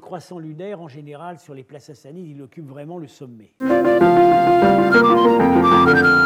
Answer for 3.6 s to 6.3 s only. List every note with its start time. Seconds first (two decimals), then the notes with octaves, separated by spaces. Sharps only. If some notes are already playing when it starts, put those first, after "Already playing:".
Already playing: C4
3.69 F4 D5
3.84 F4 D5
4.01 F3 F5
4.17 F4
4.32 F4
4.47 F4
4.62 G3
4.78 F4
4.91 A#3 F6
5.03 D6
5.10 F4
5.16 C6
5.24 A#3 A#5
5.40 F2 G5
5.55 F3
5.63 D6
5.71 F2
5.86 D3 F6
5.95 G6
6.03 F6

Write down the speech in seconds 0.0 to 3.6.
croissant lunaire, en général, sur les places sassanides, il occupe vraiment le sommet.